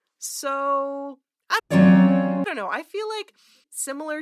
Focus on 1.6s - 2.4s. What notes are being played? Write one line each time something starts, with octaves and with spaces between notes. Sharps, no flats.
F#3 C4 C#4 F4 C#5 D5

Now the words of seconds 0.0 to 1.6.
So I